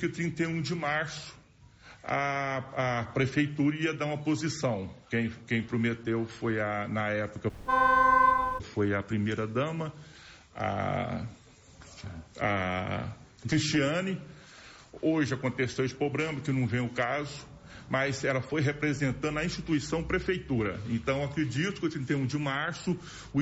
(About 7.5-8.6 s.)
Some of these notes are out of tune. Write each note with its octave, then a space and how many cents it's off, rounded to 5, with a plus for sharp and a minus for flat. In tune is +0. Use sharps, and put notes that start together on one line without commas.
C4 +0 C5 -40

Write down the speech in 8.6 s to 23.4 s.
foi a primeira dama, a, a Cristiane. Hoje aconteceu esse problema, que não vem o caso mas ela foi representando a instituição prefeitura. Então, acredito que 31 de março, o